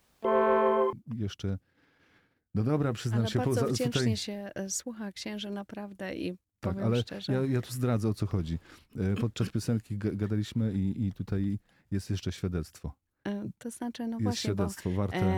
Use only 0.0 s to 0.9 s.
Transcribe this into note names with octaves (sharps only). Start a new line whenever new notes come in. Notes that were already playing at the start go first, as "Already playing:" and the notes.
A3 G4 C5 C6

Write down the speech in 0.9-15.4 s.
jeszcze, no dobra, przyznam Ale się. bardzo poza- wdzięcznie tutaj- się e, słucha księży naprawdę i tak, ale szczerze. ja, ja tu zdradzę o co chodzi. E, Podczas piosenki ga- gadaliśmy i, i tutaj jest jeszcze świadectwo. E, To znaczy, no Jest właśnie, bo świadectwo warte